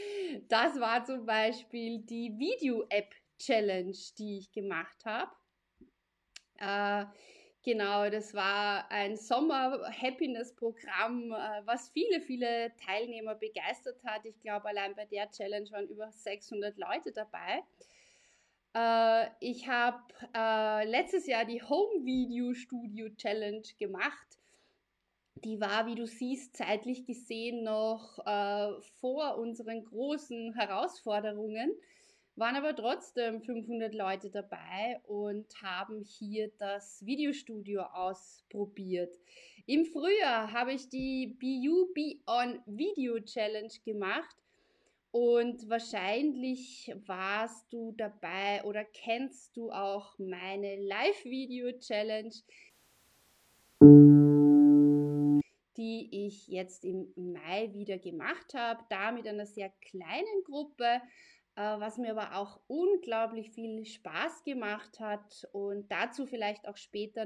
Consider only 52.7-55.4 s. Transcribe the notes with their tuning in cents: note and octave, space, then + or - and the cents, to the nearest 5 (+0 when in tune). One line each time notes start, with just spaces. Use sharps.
D3 -15